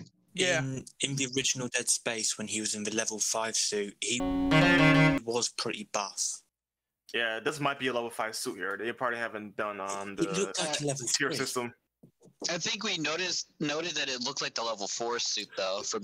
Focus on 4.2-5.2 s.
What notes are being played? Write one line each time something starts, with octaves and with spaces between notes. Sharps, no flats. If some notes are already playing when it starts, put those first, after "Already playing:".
Already playing: F#3 C#4
D#3
F3
D#3
D#3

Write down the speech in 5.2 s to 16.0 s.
was pretty buff. Yeah, this might be a level five suit here. They probably haven't done um It looked the like a level tier three. system. I think we noticed noted that it looked like the level four suit though from